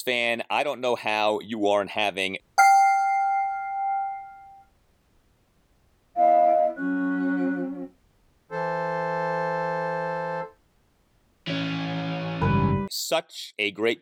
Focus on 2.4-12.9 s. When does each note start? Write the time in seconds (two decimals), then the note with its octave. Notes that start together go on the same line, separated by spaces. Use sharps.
2.58 G5 F6 C7
6.17 B3 E4 D#5 F5
6.78 F#3 C#4 F#6
8.51 E3 A4 C5
11.47 E3 C#4
12.42 F#1 G#2 G3 B4